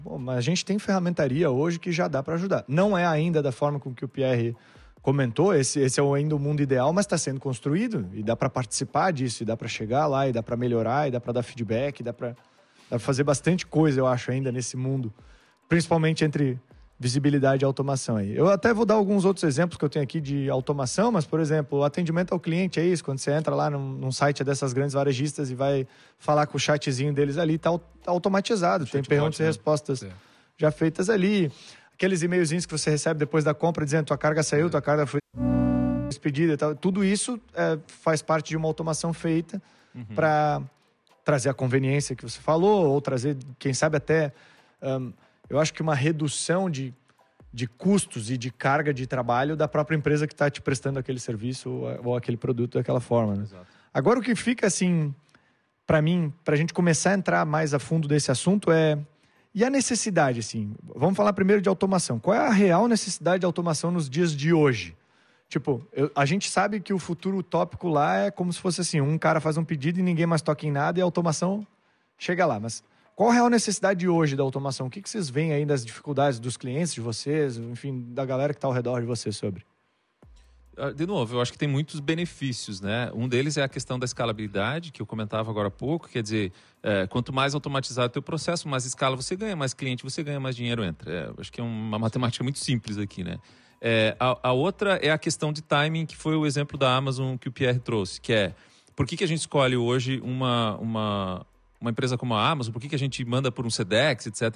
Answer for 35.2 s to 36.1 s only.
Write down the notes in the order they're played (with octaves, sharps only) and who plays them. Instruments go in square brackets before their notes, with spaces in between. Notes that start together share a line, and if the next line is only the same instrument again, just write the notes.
[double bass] B1 D4 [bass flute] B3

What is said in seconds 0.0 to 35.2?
Pô, mas a gente tem ferramentaria hoje que já dá para ajudar. Não é ainda da forma com que o Pierre comentou, esse, esse é ainda o mundo ideal, mas está sendo construído e dá para participar disso, e dá para chegar lá, e dá para melhorar, e dá para dar feedback, dá para fazer bastante coisa, eu acho, ainda nesse mundo, principalmente entre visibilidade e automação aí. Eu até vou dar alguns outros exemplos que eu tenho aqui de automação, mas, por exemplo, o atendimento ao cliente é isso, quando você entra lá num, num site dessas grandes varejistas e vai falar com o chatzinho deles ali, tá, tá automatizado, tem perguntas e né? respostas Sim. já feitas ali. Aqueles e-mailzinhos que você recebe depois da compra dizendo tua carga saiu, tua carga foi